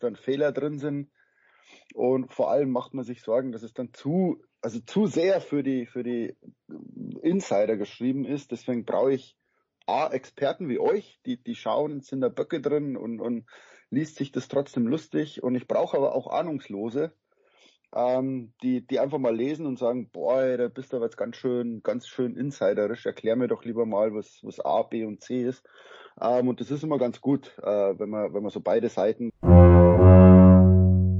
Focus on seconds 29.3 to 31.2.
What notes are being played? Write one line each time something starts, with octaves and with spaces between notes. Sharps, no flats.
F2
F#2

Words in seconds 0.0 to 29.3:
dann Fehler drin sind. Und vor allem macht man sich Sorgen, dass es dann zu, also zu sehr für die, für die Insider geschrieben ist. Deswegen brauche ich A, Experten wie euch, die, die schauen, sind da Böcke drin und, und liest sich das trotzdem lustig. Und ich brauche aber auch Ahnungslose. Ähm, die, die einfach mal lesen und sagen, boah, da bist du aber jetzt ganz schön, ganz schön insiderisch, erklär mir doch lieber mal, was, was A, B und C ist. Ähm, und das ist immer ganz gut, äh, wenn man, wenn man so beide Seiten